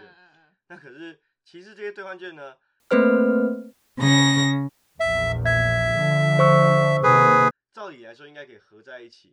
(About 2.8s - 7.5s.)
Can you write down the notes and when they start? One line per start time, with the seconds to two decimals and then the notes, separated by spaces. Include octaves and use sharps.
2.91 A3 A#3 C4 B4 C5 F6
3.99 C#3 A#6
5.00 A#1 E2 E5
5.46 E5 G#6
5.95 D3 F3
6.39 C5 C#6 E6
7.03 C3 D#3 A#3 G#4 B4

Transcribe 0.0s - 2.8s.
嗯嗯嗯，那可是其实这些兑换券呢，